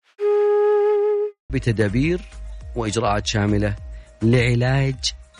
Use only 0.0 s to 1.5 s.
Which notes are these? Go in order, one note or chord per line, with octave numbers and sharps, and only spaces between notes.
G#4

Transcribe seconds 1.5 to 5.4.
بتدابير وإجراءات شاملة لعلاج